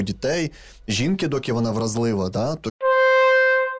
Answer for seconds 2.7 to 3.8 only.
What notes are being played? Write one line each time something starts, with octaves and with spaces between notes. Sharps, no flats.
C5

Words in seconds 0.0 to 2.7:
дітей, жінки, доки вона вразлива, да?